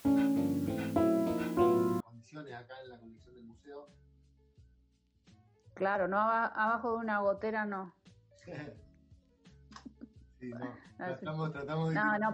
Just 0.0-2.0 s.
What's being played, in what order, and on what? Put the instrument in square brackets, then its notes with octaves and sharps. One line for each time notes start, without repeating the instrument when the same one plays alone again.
[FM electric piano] E3 A3 D4 [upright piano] C#4
[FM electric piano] G2 D3 F3 A#3 D4
G#2 E3 A3 C4
[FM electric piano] F#3 A3 C4 [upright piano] E4
[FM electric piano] F3 A#3 D#4
[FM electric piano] A2 F#3 B3 [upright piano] F4